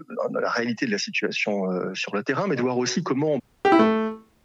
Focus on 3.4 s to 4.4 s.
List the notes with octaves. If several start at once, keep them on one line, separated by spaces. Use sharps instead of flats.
G4
E4
A3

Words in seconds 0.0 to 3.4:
la réalité de la situation euh, sur le terrain, mais de voir aussi comment on